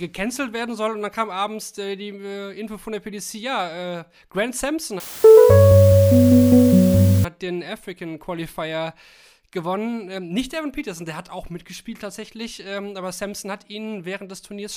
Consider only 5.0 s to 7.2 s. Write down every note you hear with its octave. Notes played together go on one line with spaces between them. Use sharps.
A4
B4
G2 C#5
G2
G2
B3
B3
B3
F#3
G2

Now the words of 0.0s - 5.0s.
gecancelt werden soll und dann kam abends äh, die äh, Info von der PDC, ja, äh, Grant Sampson